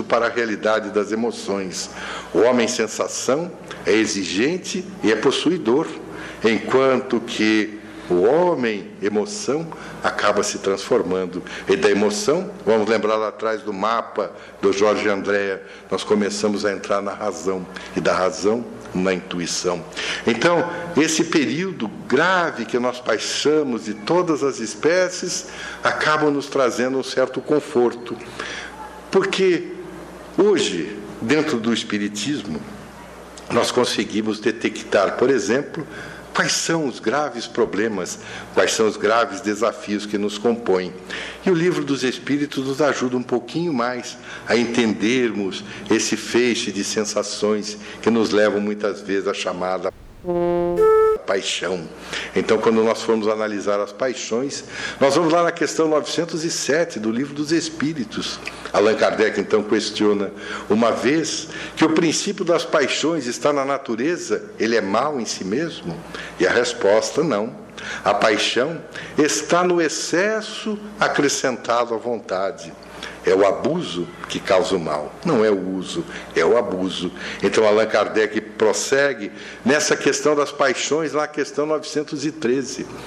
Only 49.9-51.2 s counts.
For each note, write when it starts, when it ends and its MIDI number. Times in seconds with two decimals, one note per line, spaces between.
50.26 50.83 53
50.77 51.12 69